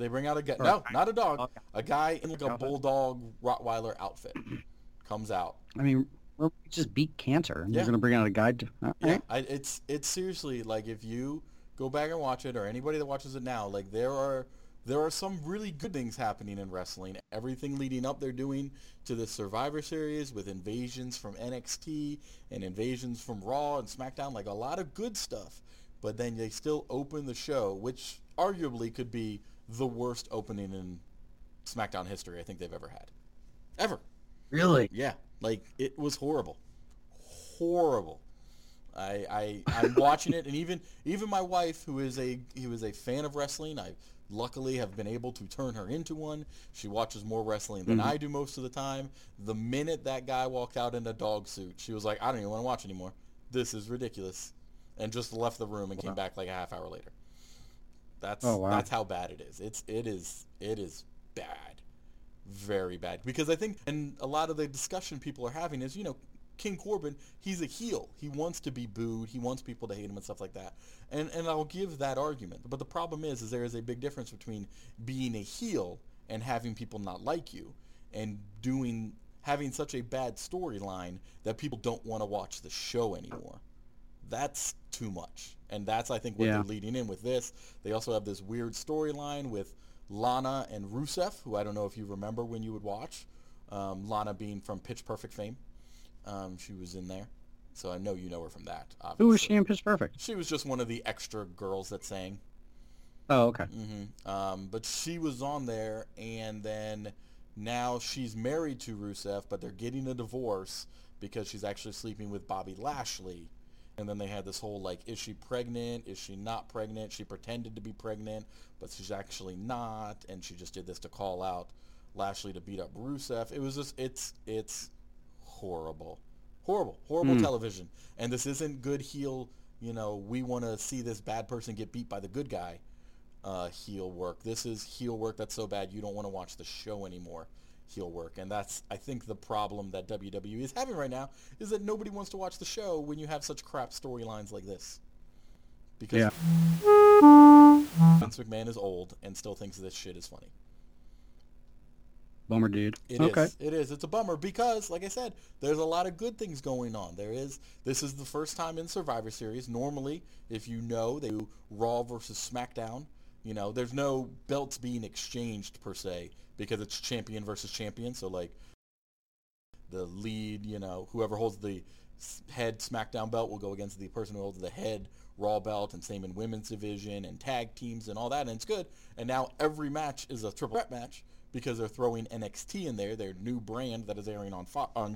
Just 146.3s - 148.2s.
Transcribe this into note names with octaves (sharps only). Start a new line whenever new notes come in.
E3
G#4
D4
E3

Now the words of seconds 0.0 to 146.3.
They bring out a guy. Or No, not a dog. A guy in like a bulldog Rottweiler outfit comes out. I mean, just beat cancer. and Yeah. You're going to bring out a guy. To, Yeah. I, it's it's seriously like if you go back and watch it, or anybody that watches it now, like there are there are some really good things happening in wrestling. Everything leading up, they're doing to the Survivor Series with invasions from NXT and invasions from Raw and SmackDown, like a lot of good stuff. But then they still open the show, which arguably could be the worst opening in SmackDown history I think they've ever had, ever. Really? Yeah, like it was horrible, horrible. I, I I'm watching it, and even even my wife, who is a who is a fan of wrestling, I luckily have been able to turn her into one. She watches more wrestling than mm-hmm. I do most of the time. The minute that guy walked out in a dog suit, she was like, "I don't even want to watch anymore. This is ridiculous," and just left the room and came back like a half hour later. That's Oh, wow. that's how bad it is. It's it is it is bad very bad because I think and a lot of the discussion people are having is you know King Corbin he's a heel he wants to be booed he wants people to hate him and stuff like that and and I'll give that argument but the problem is is there is a big difference between being a heel and having people not like you and doing having such a bad storyline that people don't want to watch the show anymore that's too much. And that's, I think, what Yeah. they're leading in with this. They also have this weird storyline with Lana and Rusev, who I don't know if you remember when you would watch. Um, Lana being from Pitch Perfect fame. Um, she was in there. So I know you know her from that, obviously. Who was she in Pitch Perfect? She was just one of the extra girls that sang. Oh, okay. Um, but she was on there, and then now she's married to Rusev, but they're getting a divorce because she's actually sleeping with Bobby Lashley. And then they had this whole like, is she pregnant? Is she not pregnant? She pretended to be pregnant, but she's actually not, and she just did this to call out Lashley to beat up Rusev. It was just, it's, it's horrible, horrible, horrible television. And this isn't good heel. You know, we want to see this bad person get beat by the good guy uh, heel work. This is heel work that's so bad you don't want to watch the show anymore. Heel work, and that's I think the problem that WWE is having right now is that nobody wants to watch the show when you have such crap storylines like this. Because Yeah.